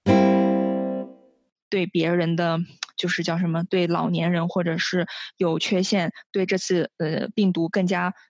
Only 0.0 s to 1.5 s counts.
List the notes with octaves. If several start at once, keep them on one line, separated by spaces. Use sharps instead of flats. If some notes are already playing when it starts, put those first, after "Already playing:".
G3 A#3 C4 E4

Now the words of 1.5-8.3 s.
对别人的就是叫什么，对老年人或者是有缺陷，对这次呃病毒更加。